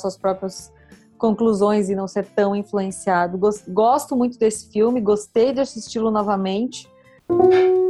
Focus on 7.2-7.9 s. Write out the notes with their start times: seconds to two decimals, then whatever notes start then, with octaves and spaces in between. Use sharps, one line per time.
7.30 F4
7.39 F#4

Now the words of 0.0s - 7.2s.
suas próprias conclusões e não ser tão influenciado. Gos- Gosto muito desse filme, gostei de assisti-lo novamente.